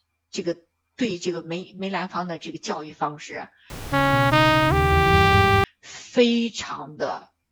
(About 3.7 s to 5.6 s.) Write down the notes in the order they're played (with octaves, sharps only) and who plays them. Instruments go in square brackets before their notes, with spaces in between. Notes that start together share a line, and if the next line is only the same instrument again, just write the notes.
[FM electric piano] C#3 [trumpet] C#4
[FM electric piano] B2
[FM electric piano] C#3 [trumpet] D#4
[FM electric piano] C#3
C#3
[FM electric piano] D#2 D#3 [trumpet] G4
[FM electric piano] E2 E3
E3
G2 G3
G3
G#2 G#3